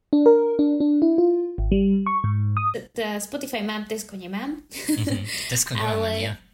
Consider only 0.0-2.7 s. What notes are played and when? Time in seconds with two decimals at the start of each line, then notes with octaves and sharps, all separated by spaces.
0.13 D4
0.26 A#4
0.59 D4
0.80 D4
1.02 E4
1.18 F4
1.58 G#1
1.72 G3
2.06 C#6
2.24 G#2
2.57 D#6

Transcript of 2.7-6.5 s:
Spotify mám, Tesco nemám. Mm-hmm. Tesco nemám ale, ja.